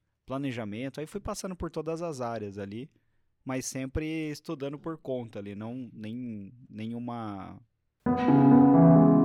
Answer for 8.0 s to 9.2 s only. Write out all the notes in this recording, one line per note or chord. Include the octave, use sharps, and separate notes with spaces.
B3
C#3
B3
E3
G#3